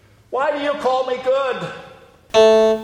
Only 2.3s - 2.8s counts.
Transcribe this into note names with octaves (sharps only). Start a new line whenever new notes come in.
A3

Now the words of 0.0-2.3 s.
Why do you call me good?